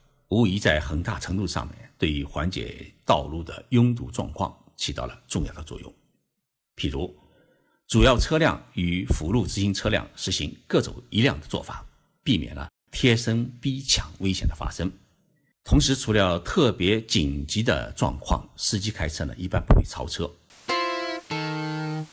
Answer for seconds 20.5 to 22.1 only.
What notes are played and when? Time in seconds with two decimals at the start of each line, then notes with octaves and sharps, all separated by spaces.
20.69 E4 F4 C5 E5
21.31 D#3 A4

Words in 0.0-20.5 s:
无疑在很大程度上面对于缓解道路的拥堵状况起到了重要的作用。譬如，主要车辆与辅路直行车辆实行各走一辆的做法，避免了贴身逼抢危险的发生。同时，除了特别紧急的状况，司机开车呢一般不会超车。